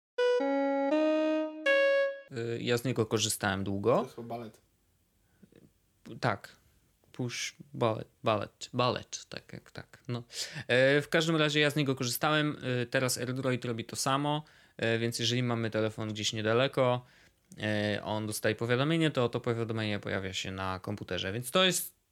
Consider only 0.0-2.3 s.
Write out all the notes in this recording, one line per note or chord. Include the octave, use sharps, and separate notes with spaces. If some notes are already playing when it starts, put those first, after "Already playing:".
B4
C#4
D#4
C#5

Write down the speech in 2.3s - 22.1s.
Yy, ja z niego korzystałem długo. To jest. Tak. Push Bullet, Bullet, Bullet, tak jak tak. No. E, w każdym razie ja z niego korzystałem. E, teraz AirDroid robi to samo, e, więc jeżeli mamy telefon gdzieś niedaleko, on dostaje powiadomienie, to to powiadomienie pojawia się na komputerze, więc to jest